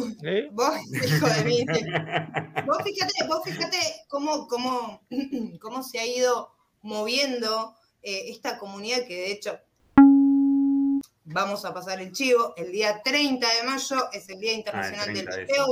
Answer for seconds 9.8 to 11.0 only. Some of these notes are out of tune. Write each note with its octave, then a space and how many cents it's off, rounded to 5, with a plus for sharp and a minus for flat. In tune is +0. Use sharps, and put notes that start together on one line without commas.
C#4 -5